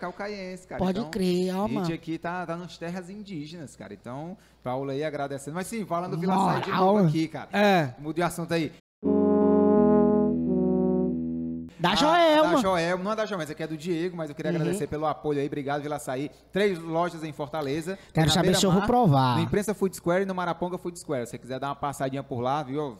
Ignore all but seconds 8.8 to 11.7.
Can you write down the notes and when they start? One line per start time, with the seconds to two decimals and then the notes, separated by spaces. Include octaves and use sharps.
9.04 F#2 G#3
9.40 F#2
9.76 E2
10.12 E2
10.47 F#3